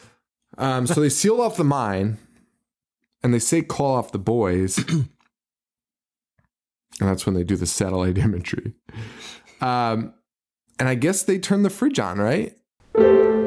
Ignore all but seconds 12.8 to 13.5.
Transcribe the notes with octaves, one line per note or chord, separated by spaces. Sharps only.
A3 G4 A4 C5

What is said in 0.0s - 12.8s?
Um, so they seal off the mine, and they say call off the boys, and that's when they do the satellite imagery. Um, and I guess they turn the fridge on, right?